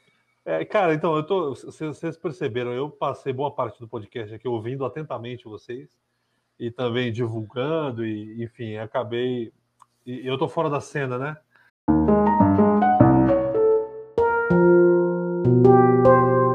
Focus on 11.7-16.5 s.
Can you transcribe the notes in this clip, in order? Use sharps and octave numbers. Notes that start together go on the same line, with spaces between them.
D#2
G#3
A#5
G2
G#3
F#5
C2
C#5
A4
A#4
F3
B2
G4
C5